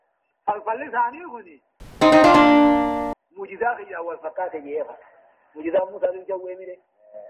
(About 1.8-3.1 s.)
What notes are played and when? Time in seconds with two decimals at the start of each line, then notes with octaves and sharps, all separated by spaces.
2.01 C4 D#4
2.12 C4 D#4
2.24 D4 F4
2.34 A#3 D4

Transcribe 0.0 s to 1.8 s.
فلفل ثاني هني